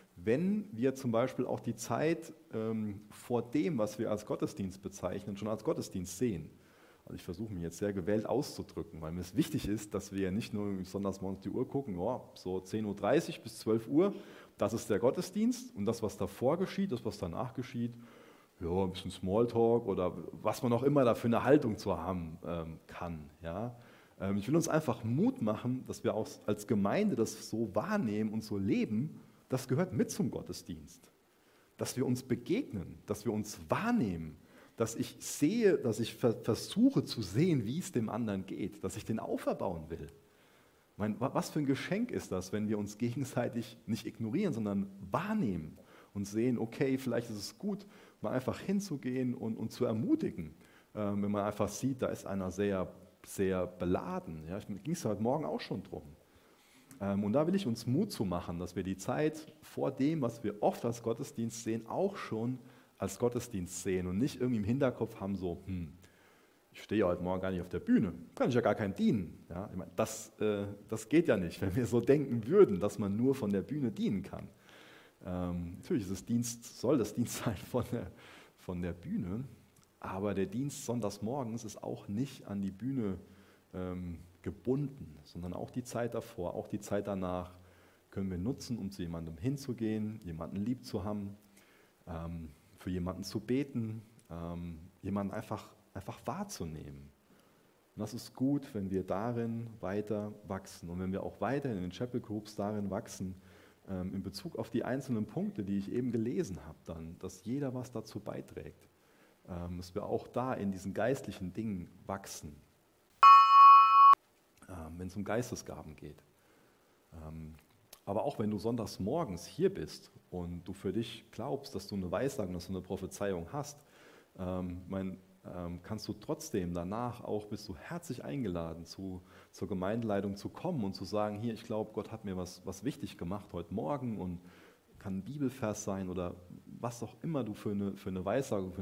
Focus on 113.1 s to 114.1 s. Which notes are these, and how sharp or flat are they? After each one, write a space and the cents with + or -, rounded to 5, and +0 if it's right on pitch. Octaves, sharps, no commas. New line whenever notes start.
C#6 +0 E6 +0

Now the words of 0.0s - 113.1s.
wenn wir zum Beispiel auch die Zeit ähm, vor dem, was wir als Gottesdienst bezeichnen, schon als Gottesdienst sehen. Also ich versuche mich jetzt sehr gewählt auszudrücken, weil mir es wichtig ist, dass wir nicht nur sonntags morgens die Uhr gucken, oh, so 10.30 Uhr bis 12 Uhr, das ist der Gottesdienst und das, was davor geschieht, das, was danach geschieht, ja, ein bisschen Smalltalk oder was man auch immer da für eine Haltung zu haben ähm, kann. Ja. Ähm, ich will uns einfach Mut machen, dass wir auch als Gemeinde das so wahrnehmen und so leben, das gehört mit zum Gottesdienst. Dass wir uns begegnen, dass wir uns wahrnehmen, dass ich sehe, dass ich versuche zu sehen, wie es dem anderen geht, dass ich den auferbauen will. Ich meine, was für ein Geschenk ist das, wenn wir uns gegenseitig nicht ignorieren, sondern wahrnehmen und sehen, okay, vielleicht ist es gut, mal einfach hinzugehen und, und zu ermutigen, ähm, wenn man einfach sieht, da ist einer sehr, sehr beladen. Ja, ging es heute Morgen auch schon drum. Ähm, und da will ich uns Mut zu machen, dass wir die Zeit vor dem, was wir oft als Gottesdienst sehen, auch schon als Gottesdienst sehen und nicht irgendwie im Hinterkopf haben, so, hm, ich stehe ja heute Morgen gar nicht auf der Bühne, kann ich ja gar kein dienen. Ja, ich meine, das, äh, das geht ja nicht, wenn wir so denken würden, dass man nur von der Bühne dienen kann. Ähm, natürlich ist es Dienst, soll das Dienst sein von der, von der Bühne, aber der Dienst sonntags morgens ist auch nicht an die Bühne ähm, gebunden, sondern auch die Zeit davor, auch die Zeit danach können wir nutzen, um zu jemandem hinzugehen, jemanden lieb zu haben, ähm, für jemanden zu beten, ähm, jemanden einfach, einfach wahrzunehmen. Und das ist gut, wenn wir darin weiter wachsen und wenn wir auch weiter in den Chapel Groups darin wachsen, ähm, in Bezug auf die einzelnen Punkte, die ich eben gelesen habe, dann, dass jeder was dazu beiträgt, ähm, dass wir auch da in diesen geistlichen Dingen wachsen,